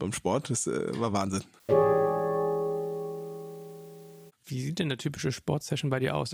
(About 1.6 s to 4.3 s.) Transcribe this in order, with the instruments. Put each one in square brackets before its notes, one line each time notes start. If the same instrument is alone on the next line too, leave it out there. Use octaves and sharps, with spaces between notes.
[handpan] E3 G4 G#4 C#5 D5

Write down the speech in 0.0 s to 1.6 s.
beim Sport. Das äh, war Wahnsinn.